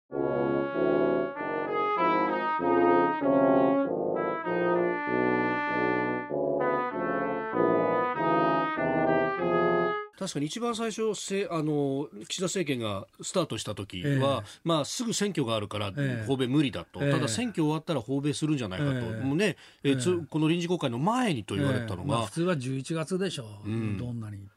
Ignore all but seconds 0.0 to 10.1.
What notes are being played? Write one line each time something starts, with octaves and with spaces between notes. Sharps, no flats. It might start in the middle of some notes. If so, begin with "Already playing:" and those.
C#2 B2 C#4
D2 C3 E3
F#1 F#2 D#3 D4
G#4
G#1 G#2 F3 E4
D#4
F2 C#3 F3 D#4
D2 C3 F3 C#4
G#1 G2 D3 F3
E4
A#1 A2 F3 D#4
D4
B1 B2
B1 B2
D2 C#3 E3 C#4
B3
D2 C#3 F3 A3
A#1 G#2 E3 B3
D2 C#3 E3 D#4
E2 C3 D#3 D4
G4
E2 C3 F3 G#4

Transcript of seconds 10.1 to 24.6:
確かに一番最初、せあの岸田政権がスタートした時は、え。ー、まあ、すぐ選挙があるから、訪米無理だと、えー、ただ選挙終わったら訪米するんじゃないかと、えー、もうねえー、この臨時国会の前にと言われたのが、まあ、普通は11月でしょう、うん、どんなに。